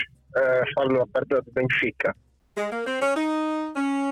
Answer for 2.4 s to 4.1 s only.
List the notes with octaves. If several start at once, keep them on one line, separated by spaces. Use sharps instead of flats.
G#3
A#3
C4
C#4
D#4
C#4